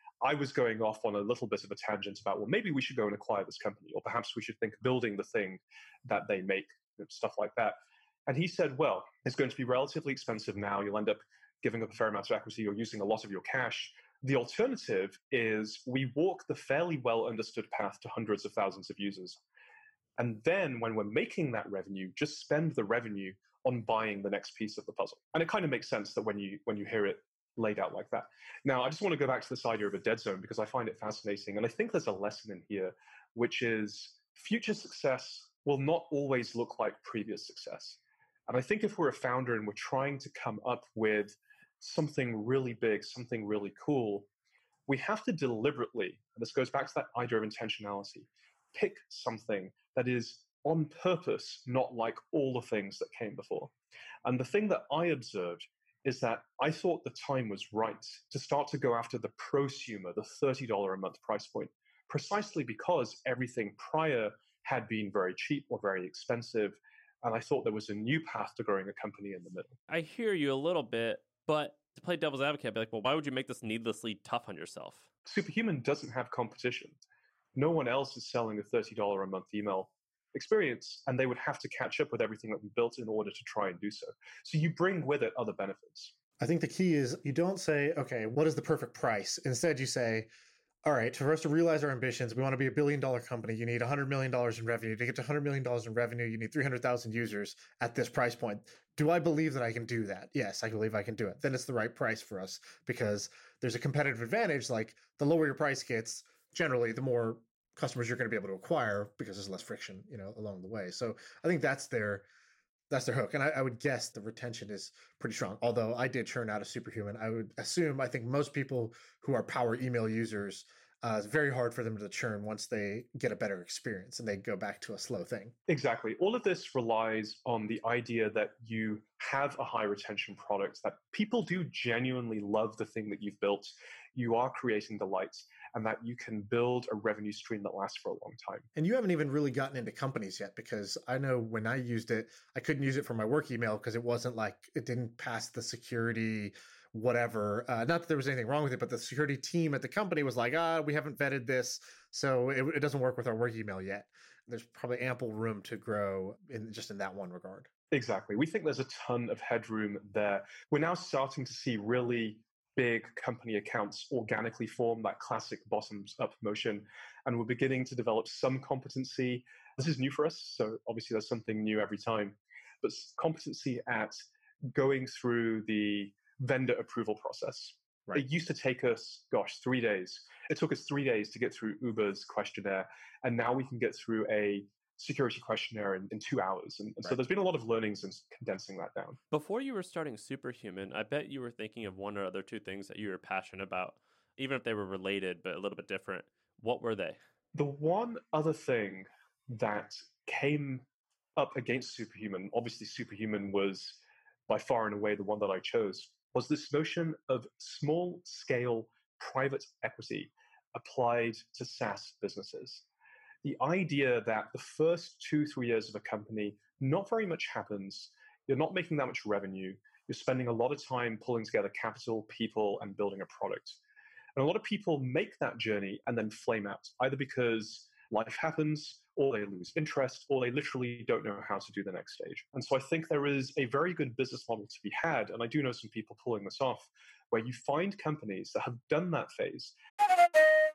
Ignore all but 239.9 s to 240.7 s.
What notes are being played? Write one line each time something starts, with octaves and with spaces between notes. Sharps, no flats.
G#5
F#5
F5
D#5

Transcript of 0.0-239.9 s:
I was going off on a little bit of a tangent about, well, maybe we should go and acquire this company, or perhaps we should think building the thing that they make, stuff like that. And he said, well, it's going to be relatively expensive now. You'll end up giving up a fair amount of equity You're using a lot of your cash. The alternative is we walk the fairly well understood path to hundreds of thousands of users. And then when we're making that revenue, just spend the revenue on buying the next piece of the puzzle. And it kind of makes sense that when you when you hear it laid out like that. Now, I just want to go back to this idea of a dead zone because I find it fascinating. And I think there's a lesson in here, which is future success will not always look like previous success. And I think if we're a founder and we're trying to come up with something really big, something really cool, we have to deliberately, and this goes back to that idea of intentionality, pick something that is on purpose, not like all the things that came before. And the thing that I observed is that I thought the time was right to start to go after the prosumer, the $30 a month price point, precisely because everything prior had been very cheap or very expensive and I thought there was a new path to growing a company in the middle. I hear you a little bit, but to play devil's advocate, I'd be like, well, why would you make this needlessly tough on yourself? Superhuman doesn't have competition. No one else is selling a $30 a month email experience, and they would have to catch up with everything that we built in order to try and do so. So you bring with it other benefits. I think the key is you don't say, okay, what is the perfect price? Instead, you say, all right, for us to realize our ambitions, we want to be a billion dollar company. You need $100 million in revenue. To get to $100 million in revenue, you need 300,000 users at this price point. Do I believe that I can do that? Yes, I believe I can do it. Then it's the right price for us because there's a competitive advantage. Like the lower your price gets, generally, the more customers you're going to be able to acquire because there's less friction, you know, along the way. So I think that's their that's their hook. And I, I, would guess the retention is pretty strong. Although I did churn out a superhuman, I would assume I think most people who are power email users, uh, it's very hard for them to churn once they get a better experience and they go back to a slow thing. Exactly. All of this relies on the idea that you have a high retention product, that people do genuinely love the thing that you've built. You are creating delights and that you can build a revenue stream that lasts for a long time. And you haven't even really gotten into companies yet because I know when I used it, I couldn't use it for my work email because it wasn't like it didn't pass the security whatever. Uh, not that there was anything wrong with it, but the security team at the company was like, ah, we haven't vetted this, so it, it doesn't work with our work email yet. There's probably ample room to grow in just in that one regard. Exactly. We think there's a ton of headroom there. We're now starting to see really big company accounts organically form that classic bottoms up motion. And we're beginning to develop some competency. This is new for us. So obviously, there's something new every time. But competency at going through the vendor approval process. Right. It used to take us, gosh, three days. It took us three days to get through Uber's questionnaire. And now we can get through a security questionnaire in, in two hours. And, and right. so there's been a lot of learnings in condensing that down. Before you were starting Superhuman, I bet you were thinking of one or other two things that you were passionate about, even if they were related but a little bit different. What were they? The one other thing that came up against Superhuman, obviously, Superhuman was by far and away the one that I chose, was this notion of small scale private equity applied to SaaS businesses the idea that the first two, three years of a company, not very much happens. You're not making that much revenue. You're spending a lot of time pulling together capital, people, and building a product. And a lot of people make that journey and then flame out, either because life happens, or they lose interest, or they literally don't know how to do the next stage. And so I think there is a very good business model to be had. And I do know some people pulling this off, where you find companies that have done that phase.